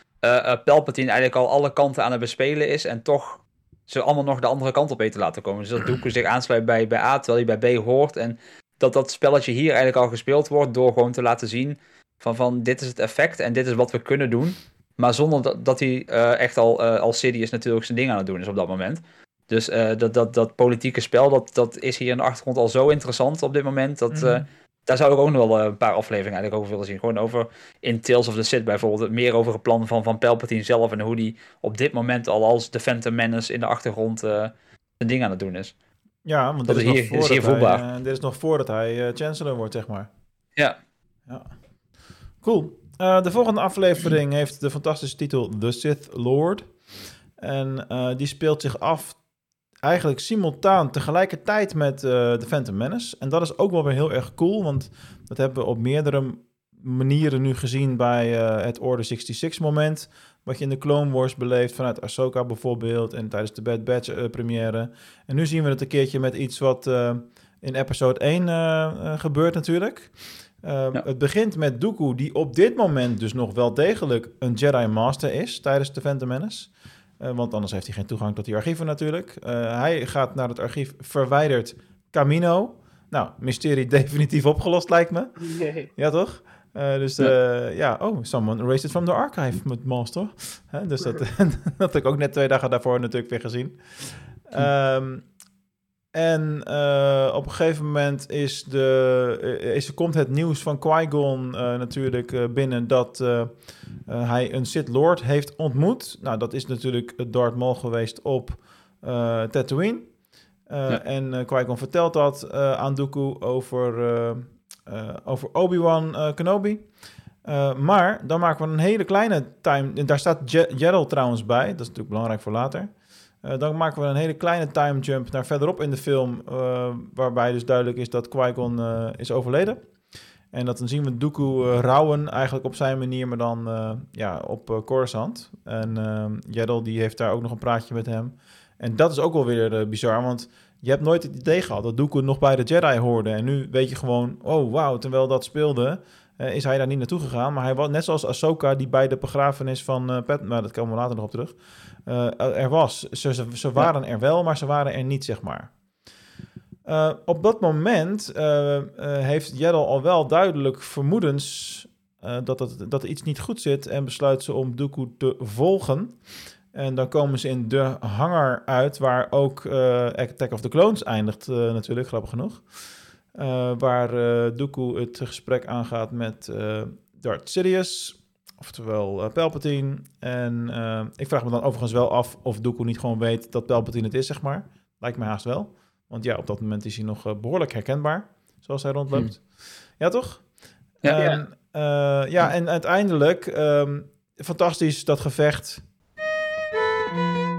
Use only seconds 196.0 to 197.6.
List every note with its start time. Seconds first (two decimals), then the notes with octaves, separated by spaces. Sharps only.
196.20 D#5
196.73 A4 B4
197.11 F3 B4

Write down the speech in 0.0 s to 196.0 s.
uh, Palpatine eigenlijk al alle kanten aan het bespelen is. En toch ze allemaal nog de andere kant op weten laten komen. Dus dat Dooku zich aansluit bij, bij A, terwijl hij bij B hoort. En dat dat spelletje hier eigenlijk al gespeeld wordt door gewoon te laten zien van, van dit is het effect en dit is wat we kunnen doen. Maar zonder dat, dat hij uh, echt al uh, als Sidious natuurlijk zijn ding aan het doen is op dat moment. Dus uh, dat, dat, dat politieke spel, dat, dat is hier in de achtergrond al zo interessant op dit moment. Dat, mm-hmm. daar zou ik ook nog wel een paar afleveringen eigenlijk over willen zien. Gewoon over in Tales of the Sith bijvoorbeeld. Meer over het plan van, van Palpatine zelf. En hoe die op dit moment al als de Phantom Menace in de achtergrond zijn ding aan het doen is. Ja, want dat dit is, hier, nog is hier voelbaar. Hij, dit is nog voordat hij Chancellor wordt, zeg maar. Ja. ja. Cool. Uh, de volgende aflevering heeft de fantastische titel The Sith Lord. En uh, die speelt zich af eigenlijk simultaan tegelijkertijd met uh, The Phantom Menace. En dat is ook wel weer heel erg cool, want dat hebben we op meerdere manieren nu gezien bij het Order 66 moment. Wat je in de Clone Wars beleeft vanuit Ahsoka bijvoorbeeld en tijdens de Bad Batch première. En nu zien we het een keertje met iets wat in episode 1 gebeurt natuurlijk. Ja. Het begint met Dooku, die op dit moment dus nog wel degelijk een Jedi Master is tijdens de Phantom Menace. Uh, want anders heeft hij geen toegang tot die archieven natuurlijk. Uh, hij gaat naar het archief verwijderd Camino. Nou, mysterie definitief opgelost lijkt me. Nee. Ja, toch? dus ja. ja. oh, someone erased it from the archive met Master. dus dat, dat heb ik ook net twee dagen daarvoor natuurlijk weer gezien. Um, en uh, op een gegeven moment is de, is, komt het nieuws van Qui-Gon uh, natuurlijk uh, binnen dat hij een Sith Lord heeft ontmoet. Nou, dat is natuurlijk Darth Maul geweest op Tatooine. Ja. En Qui-Gon vertelt dat aan Dooku over, over Obi-Wan Kenobi. Eh, maar dan maken we een hele kleine time. Daar staat Gerald trouwens bij. Dat is natuurlijk belangrijk voor later. Eh, dan maken we een hele kleine time jump naar verderop in de film. eh, waarbij dus duidelijk is dat Qui-Gon eh, is overleden. En dat dan zien we Dooku rouwen eigenlijk op zijn manier, maar dan ja, op Coruscant. En ehm Yaddle die heeft daar ook nog een praatje met hem. En dat is ook wel weer bizar, want je hebt nooit het idee gehad dat Dooku nog bij de Jedi hoorde. En nu weet je gewoon, oh wauw, terwijl dat speelde, eh, is hij daar niet naartoe gegaan. Maar hij was net zoals Ahsoka, die bij de begrafenis van Pat, maar dat komen we later nog op terug, eh, er was. Ze, ze, ze waren er wel, maar ze waren er niet, zeg maar. Op dat moment heeft Jeddel al wel duidelijk vermoedens dat, dat er iets niet goed zit en besluit ze om Dooku te volgen. En dan komen ze in de hangar uit, waar ook eh, Attack of the Clones eindigt, eh, natuurlijk, grappig genoeg. Eh, waar eh Dooku het gesprek aangaat met eh Darth Sidious, oftewel Palpatine. En ik vraag me dan overigens wel af of Dooku niet gewoon weet dat Palpatine het is, zeg maar. Lijkt me haast wel. Want ja, op dat moment is hij nog eh, behoorlijk herkenbaar, zoals hij rondloopt. Ja, toch? Ja. En, eh, ja, en uiteindelijk, ehm, fantastisch dat gevecht